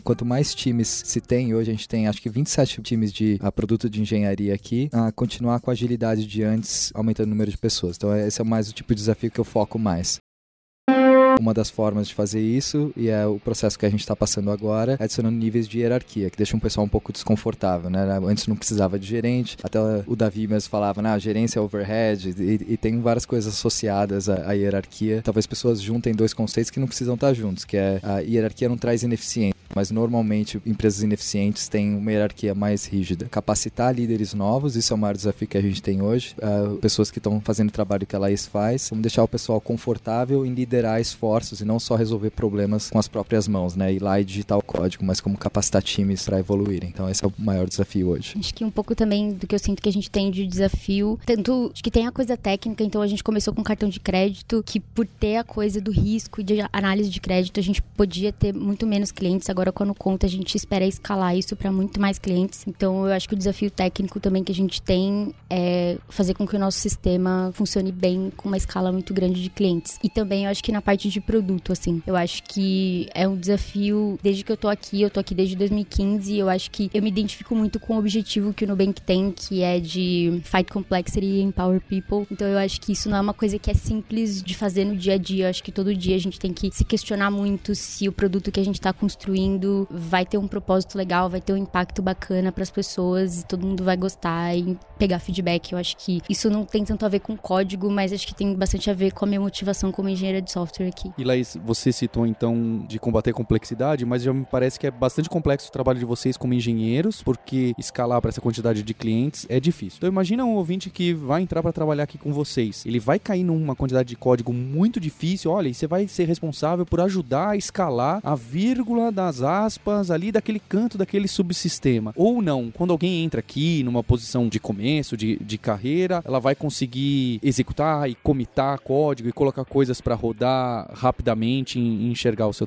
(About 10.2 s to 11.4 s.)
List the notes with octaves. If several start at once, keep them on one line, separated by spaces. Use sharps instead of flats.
C4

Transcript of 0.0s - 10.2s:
Quanto mais times se tem, hoje a gente tem acho que 27 times de a produto de engenharia aqui, a continuar com a agilidade de antes, aumentando o número de pessoas. Então esse é mais o tipo de desafio que eu foco mais.